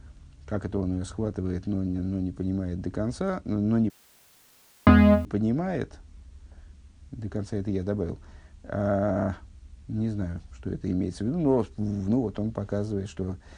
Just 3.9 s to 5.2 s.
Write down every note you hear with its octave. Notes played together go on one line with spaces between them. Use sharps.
E2 G#3 B3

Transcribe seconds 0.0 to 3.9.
как это он ее схватывает, но не, но не понимает до конца, но, но не